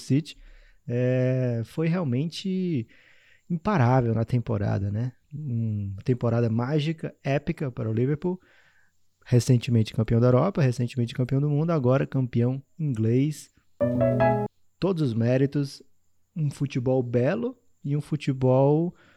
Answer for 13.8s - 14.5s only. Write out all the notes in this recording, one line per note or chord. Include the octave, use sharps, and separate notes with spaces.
B2 D5
B2
C#5 E5
G#3
E5 G#5
G#3